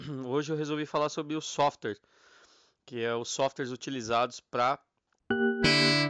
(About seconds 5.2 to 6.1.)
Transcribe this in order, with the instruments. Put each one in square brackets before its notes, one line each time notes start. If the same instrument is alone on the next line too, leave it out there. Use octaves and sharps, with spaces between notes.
[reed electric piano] A#3 G4 F#6
[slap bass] D3 [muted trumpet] E4